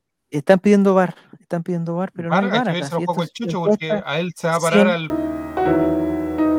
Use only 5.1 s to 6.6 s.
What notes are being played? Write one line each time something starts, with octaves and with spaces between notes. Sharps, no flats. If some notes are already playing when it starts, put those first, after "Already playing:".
Already playing: D#2 C#3 F#3 D#4 E4
F#4
E2 D#3 F#3 E4
D#4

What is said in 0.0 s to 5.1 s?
están pidiendo bar, están pidiendo bar, pero no Ahora hay hay bar que acá, verse si los juegos el Chucho porque a él se va a parar 100 al, pa-